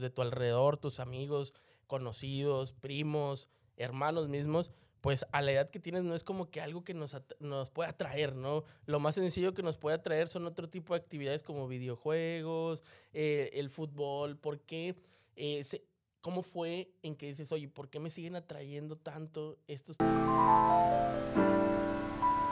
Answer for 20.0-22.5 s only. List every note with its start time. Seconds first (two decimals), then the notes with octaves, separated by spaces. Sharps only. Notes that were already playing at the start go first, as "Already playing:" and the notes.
Already playing: C3 E3 A3 G5
20.16 D6
20.28 C6
20.38 B5
20.48 A5
20.70 F5
20.92 D5
21.14 D5
21.35 A2 G3 D4
22.22 B5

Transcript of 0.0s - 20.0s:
de tu alrededor, tus amigos, conocidos, primos, hermanos mismos, pues a la edad que tienes no es como que algo que nos, nos pueda atraer, ¿no? Lo más sencillo que nos puede atraer son otro tipo de actividades como videojuegos, eh, el fútbol, ¿por qué? Eh, ¿Cómo fue en que dices, oye, ¿por qué me siguen atrayendo tanto estos